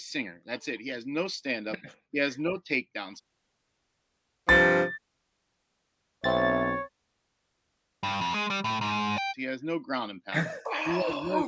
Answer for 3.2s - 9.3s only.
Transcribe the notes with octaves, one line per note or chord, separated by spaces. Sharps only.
G2 C3 F3 A6
B1 C4 C#5 E5 A6
G2
F2
G#3
G3
A2
G#2
G5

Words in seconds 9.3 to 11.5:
He has no ground and pound. He has no